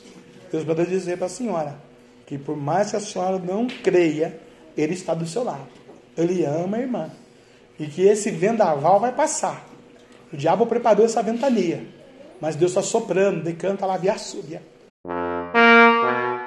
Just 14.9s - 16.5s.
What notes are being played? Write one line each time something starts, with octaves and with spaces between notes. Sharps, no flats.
F2
A#3
B2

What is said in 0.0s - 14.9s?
Deus pode dizer para a senhora que por mais que a senhora não creia, Ele está do seu lado. Ele ama a irmã. E que esse vendaval vai passar. O diabo preparou essa ventania. Mas Deus está soprando, de canta lá via súbia.